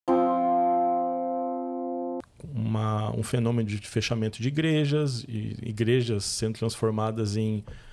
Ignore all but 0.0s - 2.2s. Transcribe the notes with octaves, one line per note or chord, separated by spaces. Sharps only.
F3 C4 F4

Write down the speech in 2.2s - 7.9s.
Uma, um fenômeno de fechamento de igrejas, e igrejas sendo transformadas em